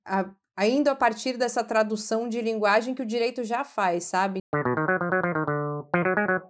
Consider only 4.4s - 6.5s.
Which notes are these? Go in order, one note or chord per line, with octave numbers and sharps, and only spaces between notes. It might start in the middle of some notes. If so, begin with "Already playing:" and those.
D3
B2
D#3
F#3
F3
F#3
F3
D#3
D3
F3
F#3
G#3
F#3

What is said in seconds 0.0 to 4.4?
ainda a partir dessa tradução de linguagem que o direito já faz, sabe?